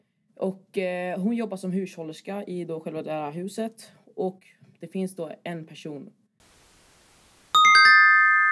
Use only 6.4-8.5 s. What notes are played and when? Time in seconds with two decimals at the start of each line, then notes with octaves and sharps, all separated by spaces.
7.55 D#6
7.65 C7
7.75 G6
7.85 A6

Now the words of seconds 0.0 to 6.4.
Och eh, hon jobbar som hushållerska i då själva det här huset. Och det finns då en person